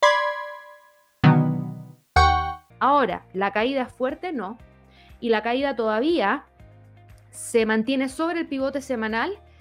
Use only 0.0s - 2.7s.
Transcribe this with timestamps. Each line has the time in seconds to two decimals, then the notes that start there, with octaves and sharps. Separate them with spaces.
0.03 D5 B5 C6 G#6
1.24 B2 D3 D#3 F#3 B3
2.16 D#2 F#5 G5 C#6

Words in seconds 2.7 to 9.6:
Ahora, la caída es fuerte, no. Y la caída todavía se mantiene sobre el pivote semanal